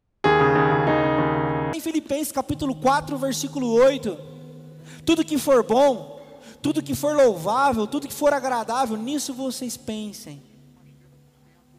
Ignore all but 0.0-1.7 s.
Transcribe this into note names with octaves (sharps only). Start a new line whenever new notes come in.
D#2 G#4
C#3
D#2
C#3
D#2 D#4
C#3
D#2
C#3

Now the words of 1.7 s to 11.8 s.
em Filipenses capítulo 4, versículo 8: tudo que for bom, tudo que for louvável, tudo que for agradável, nisso vocês pensem.